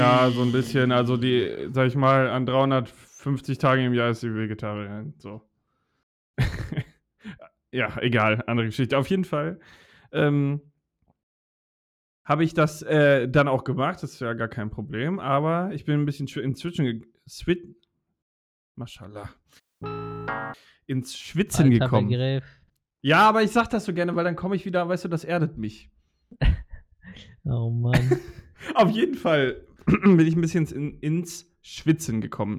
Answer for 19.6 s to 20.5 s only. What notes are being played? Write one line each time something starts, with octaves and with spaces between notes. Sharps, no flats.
A1 G#4 E6
A2 C#3 A#3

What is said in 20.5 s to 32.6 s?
Ins Schwitzen Alter gekommen. Begriff. Ja, aber ich sag das so gerne, weil dann komme ich wieder, weißt du, das erdet mich. Oh Mann. Auf jeden Fall bin ich ein bisschen in, ins Schwitzen gekommen.